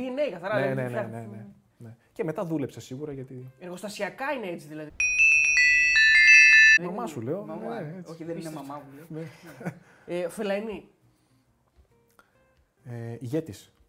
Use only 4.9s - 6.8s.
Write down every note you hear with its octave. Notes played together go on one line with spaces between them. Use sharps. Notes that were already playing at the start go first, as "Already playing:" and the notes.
D#7
E7
D#7
D#7
B6
A6
C7
E7
D#7
A6